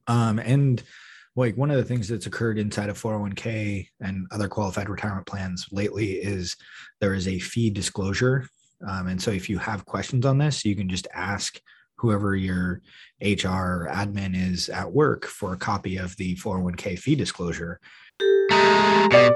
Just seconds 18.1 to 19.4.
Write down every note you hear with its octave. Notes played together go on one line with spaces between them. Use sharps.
G4 A4
G#3 A3 A#5
B2 D5 C#7